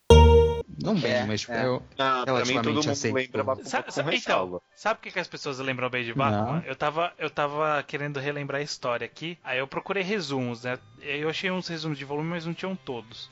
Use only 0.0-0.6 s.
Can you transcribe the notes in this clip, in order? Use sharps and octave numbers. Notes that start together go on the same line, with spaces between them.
D#2 A#4